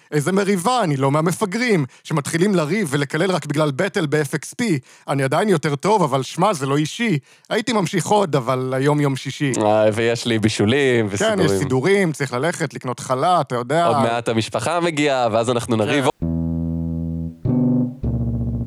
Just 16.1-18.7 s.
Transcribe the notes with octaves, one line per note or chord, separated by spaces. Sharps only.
E2
B2 D3 B3
C2 A#2